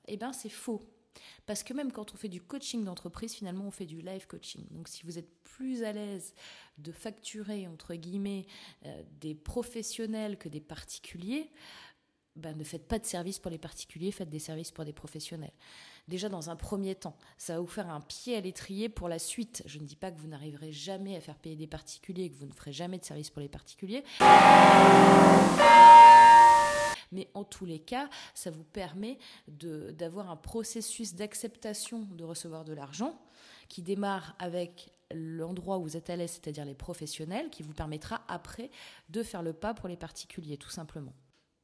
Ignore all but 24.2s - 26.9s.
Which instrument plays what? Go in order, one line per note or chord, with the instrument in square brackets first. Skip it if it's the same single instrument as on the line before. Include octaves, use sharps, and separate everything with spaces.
[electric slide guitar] F2 G3 G4 G#5
D5 A#5